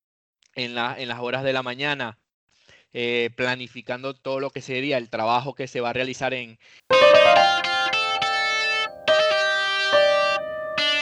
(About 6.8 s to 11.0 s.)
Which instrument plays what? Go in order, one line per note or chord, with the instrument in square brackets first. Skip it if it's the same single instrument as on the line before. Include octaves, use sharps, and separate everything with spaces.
[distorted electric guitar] D#4 [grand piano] C5
[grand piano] D5
[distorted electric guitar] D#4 [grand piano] D#5
[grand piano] F5
[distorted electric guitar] F4 [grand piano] G5
[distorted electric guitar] F4
A4
A4
[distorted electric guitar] G4 [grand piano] D#5
[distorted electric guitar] A4
G4
[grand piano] D5
[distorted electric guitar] D4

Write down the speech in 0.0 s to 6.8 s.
en, la, en las horas de la mañana eh, planificando todo lo que sería el trabajo que se va a realizar en,